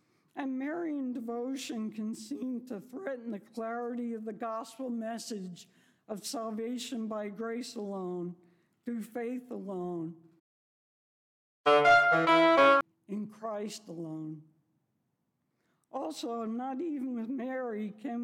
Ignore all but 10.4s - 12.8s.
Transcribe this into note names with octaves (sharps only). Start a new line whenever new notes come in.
D3
F5
E3
E4
C#4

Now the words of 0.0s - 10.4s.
And Marian devotion can seem to threaten the clarity of the gospel message of salvation by grace alone, through faith alone,